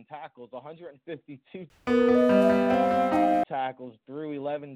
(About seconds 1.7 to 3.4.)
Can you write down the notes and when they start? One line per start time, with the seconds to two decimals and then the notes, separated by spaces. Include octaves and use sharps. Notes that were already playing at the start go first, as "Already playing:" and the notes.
1.87 B3 A#4
2.08 B3
2.15 D#5
2.29 G3
2.42 E5
2.49 G3
2.70 C4 F5 G5
2.91 C4
3.12 D#4 G5
3.16 F5